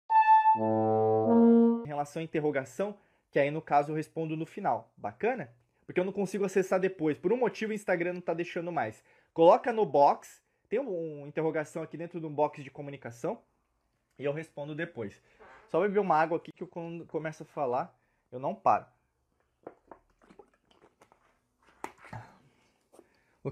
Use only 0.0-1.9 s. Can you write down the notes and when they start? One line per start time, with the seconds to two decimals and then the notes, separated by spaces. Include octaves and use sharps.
0.10 A5
0.55 A2
1.25 A#3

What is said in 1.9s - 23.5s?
relação à interrogação, que aí no caso eu respondo no final. Bacana? Porque eu não consigo acessar depois. Por um motivo o Instagram não está deixando mais. Coloca no box, tem uma interrogação aqui dentro de um box de comunicação e eu respondo depois. Só beber uma água aqui que eu quando começo a falar, eu não paro. Vou